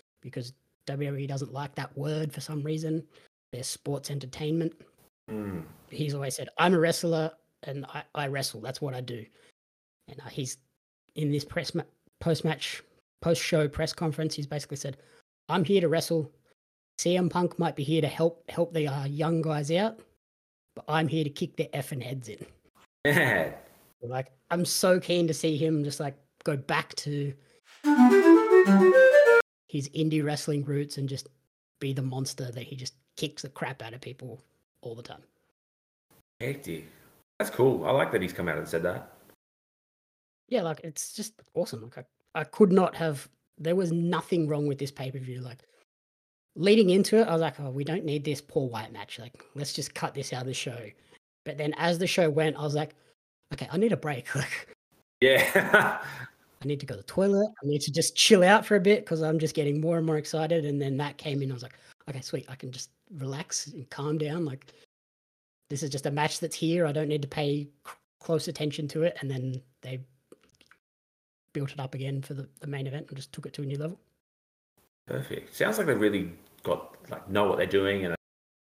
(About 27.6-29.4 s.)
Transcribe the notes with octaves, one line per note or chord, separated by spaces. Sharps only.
D4
B3
G4
E4
A4
F#4
G3
F#4
C5
D5
A#4